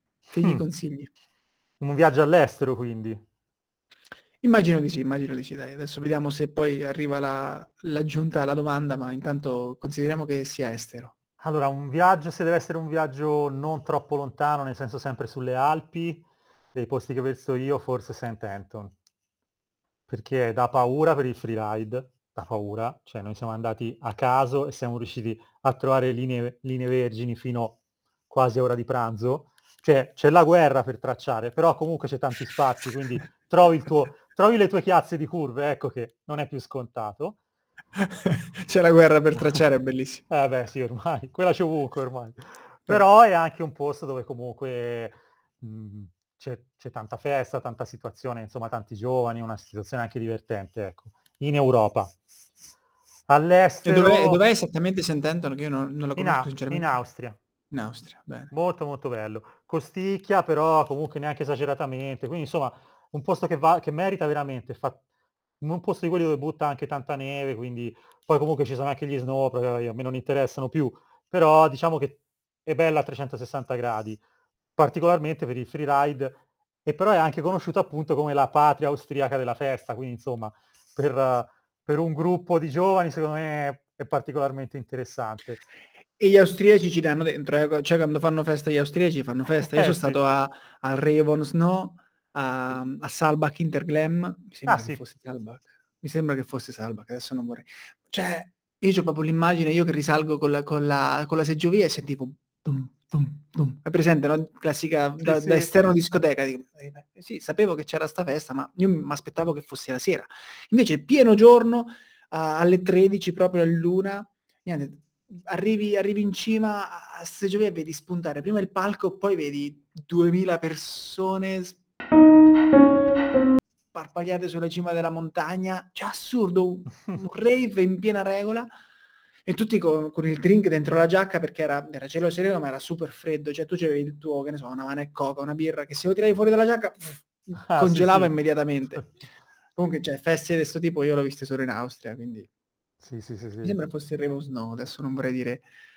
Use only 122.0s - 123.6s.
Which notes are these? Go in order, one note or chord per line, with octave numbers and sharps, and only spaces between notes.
D#4
C#4
C4